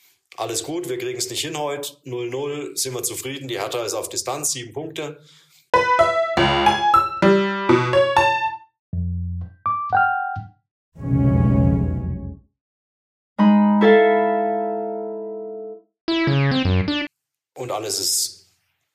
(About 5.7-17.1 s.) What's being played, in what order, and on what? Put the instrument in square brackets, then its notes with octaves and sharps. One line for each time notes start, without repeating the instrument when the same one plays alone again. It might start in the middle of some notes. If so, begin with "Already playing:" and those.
[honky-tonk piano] B4
E5
C#2
G#5
E6
G3
B2
C#5
A5
[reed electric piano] F2
D6
F#5 G5 F6
[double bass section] F1 B1 E2 C#3 G#3 C#4
[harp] G#3 D#4 B5
E4 A4 E5 F5
[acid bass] E4
C#3
C4
F#2
D4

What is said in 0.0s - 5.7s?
alles gut, wir kriegen es nicht hin heute, 0-0, sind wir zufrieden, die Hertha ist auf Distanz, sieben Punkte